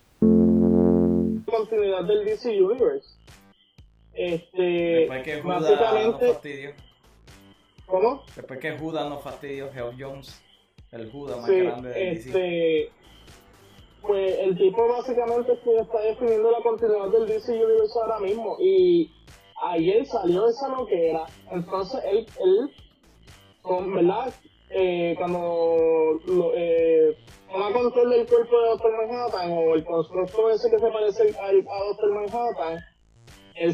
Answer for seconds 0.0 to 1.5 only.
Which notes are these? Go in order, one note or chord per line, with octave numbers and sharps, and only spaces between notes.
F2 A3